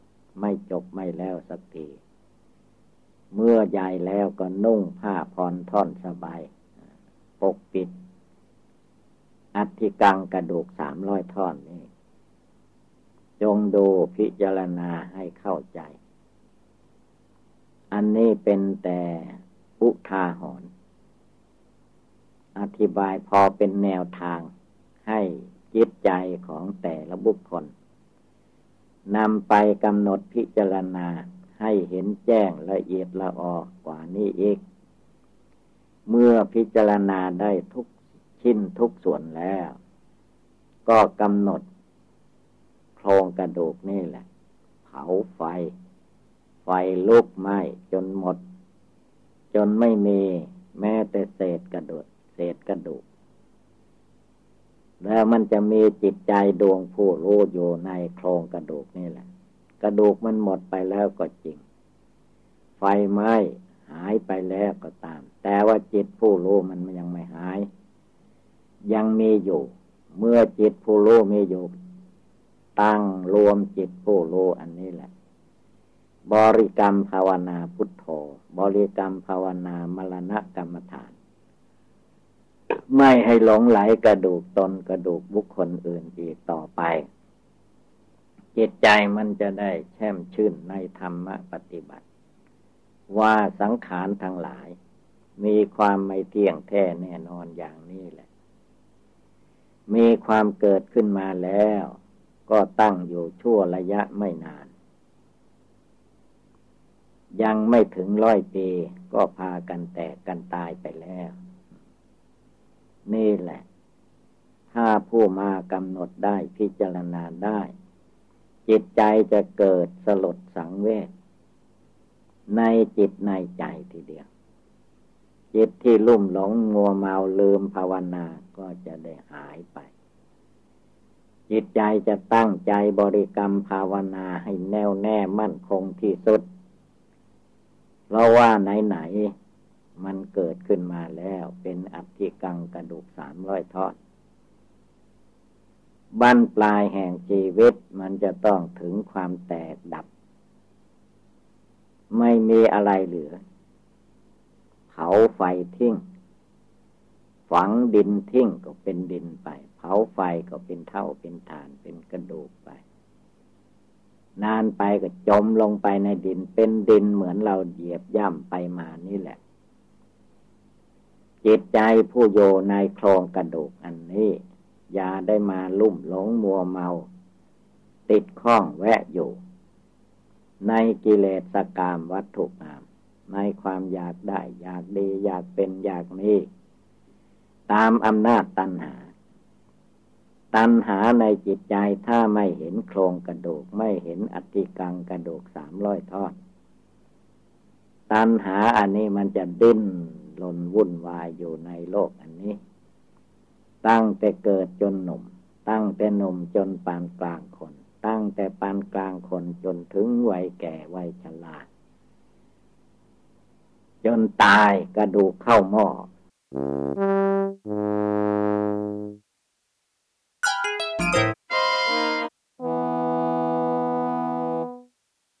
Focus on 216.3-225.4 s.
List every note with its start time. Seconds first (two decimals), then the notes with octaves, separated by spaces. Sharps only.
216.54 C#2
216.97 G3
217.67 G#2
220.43 G5 G#5 B5 F6 F#6
220.64 G#4
220.80 E5
220.99 G1 F3 F6 D7 D#7
221.13 A2 E4 A#4 C5 D#6
221.51 C5 D#5 F5 B5 C6
221.87 A#3 D#4
222.61 E3 B3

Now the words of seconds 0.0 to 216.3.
ไม่จบไม่แล้วสักทีเมื่อใหญ่แล้วก็นุ่งผ้าพรท่อนสบายปกปิดอัฐิกังกระดูกสามร้อยท่อนนี้จงดูพิจารณาให้เข้าใจอันนี้เป็นแต่อุทาหรณ์อธิบายพอเป็นแนวทางให้จิตใจของแต่ละบุคคลนำไปกำหนดพิจารณาให้เห็นแจ้งละเอียดละออกว่านี้อีกเมื่อพิจารณาได้ทุกชิ้นทุกส่วนแล้วก็กำหนดโครงกระดูกนี่แหละเผาไฟไฟลุกไหม้จนหมดจนไม่มีแม้แต่เศษกระดูกเศษกระดูกแล้วมันจะมีจิตใจดวงผู้รู้อยู่ในโครงกระดูกนี่แหละกระดูกมันหมดไปแล้วก็จริงไฟไหม้หายไปแล้วก็ตาม แต่ว่าจิตผู้รู้มันยังไม่หายยังมีอยู่เมื่อจิตผู้รู้มีอยู่ตั้งรวมจิตผู้รู้อันนี้แหละบริกรรมภาวนาพุทโธบริกรรมภาวนามรณะกรรมฐานไม่ให้หลงไหลกระดูกตนกระดูกบุคคลอื่นอีกต่อไปจิตใจมันจะได้แช่มชื่นในธรรมปฏิบัติว่าสังขารทั้งหลายมีความไม่เที่ยงแท้แน่นอนอย่างนี้แหละมีความเกิดขึ้นมาแล้วก็ตั้งอยู่ชั่วระยะไม่นานยังไม่ถึงร้อยปีก็พากันแตกกันตายไปแล้วนี่แหละถ้าผู้มากำหนดได้พิจารณาได้จิตใจจะเกิดสลดสังเวชในจิตในใจทีเดียวจิตที่ลุ่มหลงงัวเมาลืมภาวนาก็จะได้หายไปจิตใจจะตั้งใจบริกรรมภาวนาให้แน่วแน่มั่นคงที่สุดเพราะว่าไหนไหนมันเกิดขึ้นมาแล้วเป็นอัฐิกังกระดูกสามร้อยทอดบั้นปลายแห่งชีวิตมันจะต้องถึงความแตกดับไม่มีอะไรเหลือเผาไฟทิ้งฝังดินทิ้งก็เป็นดินไปาไฟก็เป็นเท่าเป็นฐานเป็นกระดูกไปนานไปก็จมลงไปในดินเป็นดินเหมือนเราเหยียบย่ำไปมานี่แหละจิตใจผู้โยในโครงกระดูกอันนี้อย่าได้มาลุ่มหลงมัวเมาติดข้องแวะอยู่ในกิเลสกามวัตถุงามในความอยากได้ อยากดี อยากเป็นอยากมีตามอำนาจตัณหาตัณหาในจิตใจถ้าไม่เห็นโครงกระดูก ไม่เห็นอติกังกระดูกสามร้อยทอดตัณหาอันนี้มันจะดิ้นลนวุ่นวายอยู่ในโลกอันนี้ตั้งแต่เกิดจนหนุ่มตั้งแต่หนุ่มจนปานกลางคนตั้งแต่ปานกลางคนจนถึงวัยแก่วัยชราจนตายกระดูกเข้าหม้อ